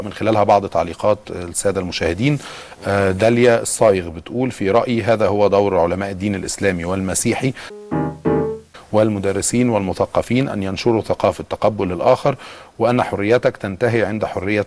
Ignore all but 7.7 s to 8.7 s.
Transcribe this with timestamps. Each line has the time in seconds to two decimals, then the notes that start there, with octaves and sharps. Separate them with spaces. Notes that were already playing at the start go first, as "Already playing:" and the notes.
Already playing: G#3
7.91 E2 C3 D#3 G3
8.25 E2 C3 D#3 G3 A3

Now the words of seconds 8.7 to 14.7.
والمدرسين والمثقفين أن ينشروا ثقافة تقبل الآخر وأن حريتك تنتهي عند حرية